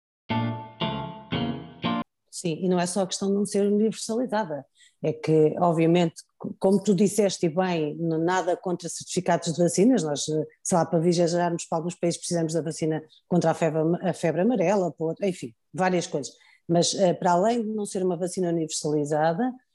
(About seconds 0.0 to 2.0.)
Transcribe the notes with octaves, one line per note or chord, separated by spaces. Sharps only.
A#2 A3 D4
C#2 C#3 F3 A3
E2 C#3 E3 G3 A#3
F3 A#3 D4 F4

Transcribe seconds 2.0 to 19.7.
sim, e não é só a questão de não ser universalizada, é que, obviamente, como tu disseste bem, nada contra certificados de vacinas, nós, sei lá, para viajarmos para alguns países precisamos da vacina contra a febre, a febre amarela, enfim, várias coisas. Mas eh, para além de não ser uma vacina universalizada,